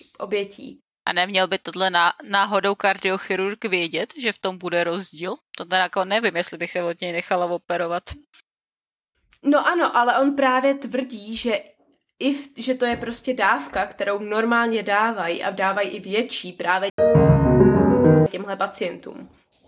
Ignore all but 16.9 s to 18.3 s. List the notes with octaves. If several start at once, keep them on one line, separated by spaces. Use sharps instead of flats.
A#3 D#5
C#2
C#2
B2
G#3
F#2
B3
D#3